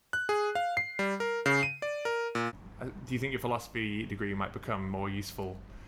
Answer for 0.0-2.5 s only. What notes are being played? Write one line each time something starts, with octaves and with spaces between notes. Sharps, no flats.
F#6
G#4
F5
C7
G3
A#4
C#3
D#7
D5
A#4
A#2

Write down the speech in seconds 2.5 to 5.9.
Uh, do you think your philosophy degree might become more useful?